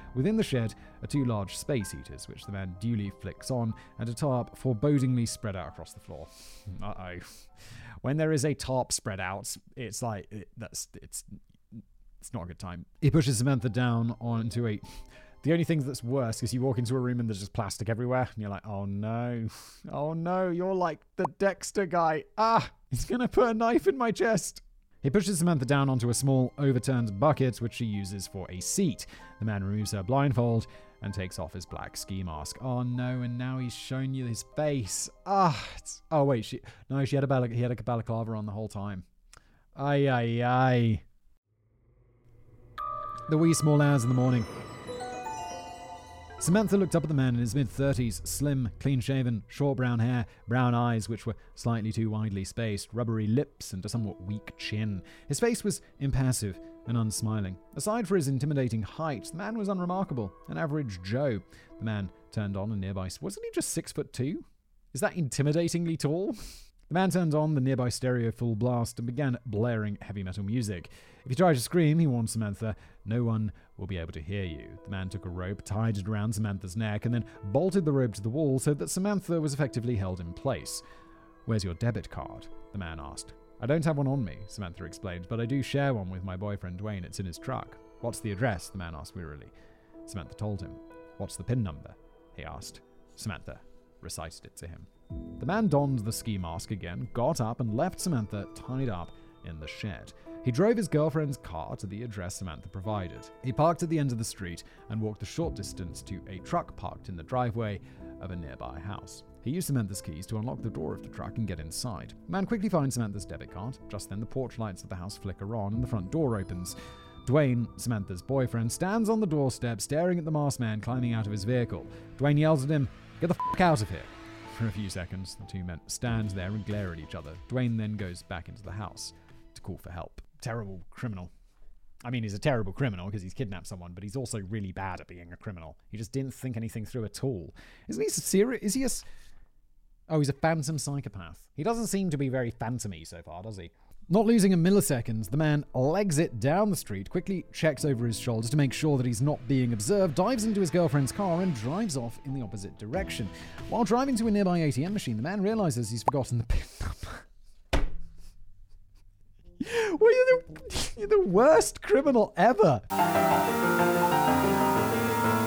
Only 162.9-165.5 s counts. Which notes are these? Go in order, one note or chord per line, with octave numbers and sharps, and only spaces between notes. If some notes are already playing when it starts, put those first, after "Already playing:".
Already playing: G2 G5 A#5
E3 F5 A5
G2 E5 G5
G2 F5 A5
A#3
F3
F3 F5 A5
F3
A5
D3 G5 A#5
F2
G3
F2
A2
A#3
A#3
A2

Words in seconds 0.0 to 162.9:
Within the shed are two large space heaters, which the man duly flicks on, and a tarp forebodingly spread out across the floor. Uh oh. When there is a tarp spread out, it's like it, that's it's it's not a good time. He pushes Samantha down onto a. The only thing that's worse is you walk into a room and there's just plastic everywhere, and you're like, oh no, oh no, you're like the Dexter guy. Ah, he's gonna put a knife in my chest. He pushes Samantha down onto a small, overturned bucket, which she uses for a seat. The man removes her blindfold and takes off his black ski mask. Oh no, and now he's shown you his face. Ah, oh wait, she no, she had a bal- he had a balaclava on the whole time. Ay ay ay. The wee small hours in the morning. Samantha looked up at the man in his mid 30s, slim, clean shaven, short brown hair, brown eyes which were slightly too widely spaced, rubbery lips, and a somewhat weak chin. His face was impassive and unsmiling. Aside for his intimidating height, the man was unremarkable, an average Joe. The man turned on a nearby. Wasn't he just six foot two? Is that intimidatingly tall? The man turned on the nearby stereo full blast and began blaring heavy metal music. If you try to scream, he warned Samantha, no one will be able to hear you. The man took a rope, tied it around Samantha's neck, and then bolted the rope to the wall so that Samantha was effectively held in place. Where's your debit card? The man asked. I don't have one on me, Samantha explained, but I do share one with my boyfriend Dwayne. It's in his truck. What's the address? The man asked wearily. Samantha told him. What's the PIN number? He asked. Samantha recited it to him. The man donned the ski mask again, got up, and left Samantha tied up in the shed. He drove his girlfriend's car to the address Samantha provided. He parked at the end of the street and walked a short distance to a truck parked in the driveway of a nearby house. He used Samantha's keys to unlock the door of the truck and get inside. The man quickly finds Samantha's debit card. Just then, the porch lights of the house flicker on and the front door opens. Dwayne, Samantha's boyfriend, stands on the doorstep staring at the masked man climbing out of his vehicle. Dwayne yells at him, Get the f out of here. For a few seconds, the two men stand there and glare at each other. Dwayne then goes back into the house to call for help. Terrible criminal. I mean, he's a terrible criminal because he's kidnapped someone, but he's also really bad at being a criminal. He just didn't think anything through at all. Isn't he serious? Is he a. Oh, he's a phantom psychopath. He doesn't seem to be very phantomy so far, does he? Not losing a millisecond, the man legs it down the street, quickly checks over his shoulders to make sure that he's not being observed, dives into his girlfriend's car, and drives off in the opposite direction. While driving to a nearby ATM machine, the man realizes he's forgotten the PIN number. well, you're the, you're the worst criminal ever.